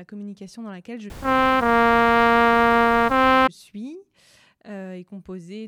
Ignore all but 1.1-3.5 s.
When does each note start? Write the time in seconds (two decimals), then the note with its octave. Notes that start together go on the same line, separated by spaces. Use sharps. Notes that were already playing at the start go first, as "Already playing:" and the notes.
1.24 C4
1.61 A#3
3.10 C4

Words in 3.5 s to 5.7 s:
suis est composée